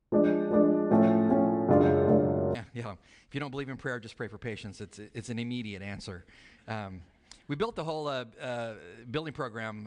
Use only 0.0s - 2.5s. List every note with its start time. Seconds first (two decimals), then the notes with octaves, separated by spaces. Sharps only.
0.12 F3 G#3 D4
0.51 F3 G#3 D4
0.90 A2 F3 A3 C#4
1.29 A2 F3 A3 C#4
1.69 F#2 C#3 G#3 D4 F4
2.08 F#2 C#3 G#3 D4 F4